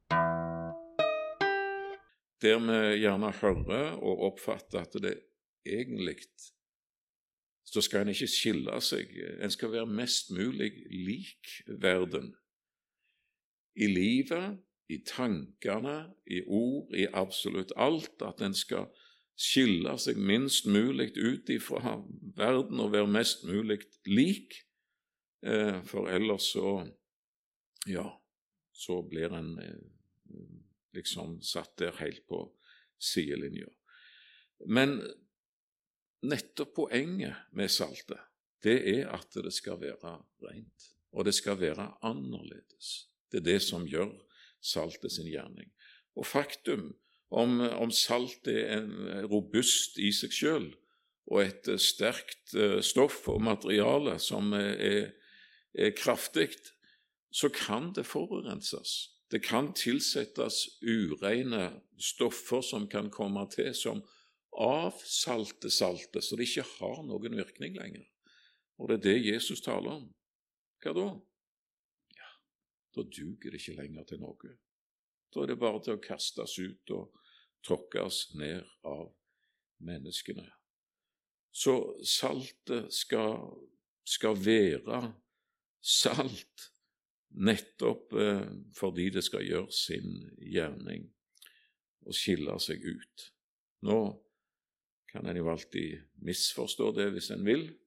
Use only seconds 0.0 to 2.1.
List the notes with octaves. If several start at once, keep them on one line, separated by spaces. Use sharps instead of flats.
E2
D#5
G4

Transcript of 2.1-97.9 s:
der vi gjerne hører og oppfatter at det egentlig så skal en ikke skille seg, en skal være mest mulig lik verden. I livet, i tankene, i ord, i absolutt alt, at en skal skille seg minst mulig ut ifra verden og være mest mulig lik, for ellers så ja, så blir en eh, liksom satt der helt på sidelinja. Men nettopp poenget med saltet, det er at det skal være rent, og det skal være annerledes. Det er det som gjør saltet sin gjerning. Og faktum om, om salt er en, robust i seg sjøl og et sterkt uh, stoff og materiale som er, er kraftig, så kan det forurenses. Det kan tilsettes ureine stoffer som kan komme til, som avsalter saltet, så det ikke har noen virkning lenger. Og det er det Jesus taler om. Hva da? Ja, da duger det ikke lenger til noe. Da er det bare til å kastes ut og tråkkes ned av menneskene. Så saltet skal, skal være salt nettopp eh, fordi det skal gjøre sin gjerning og skille seg ut. Nå kan en jo alltid misforstå det hvis en vil,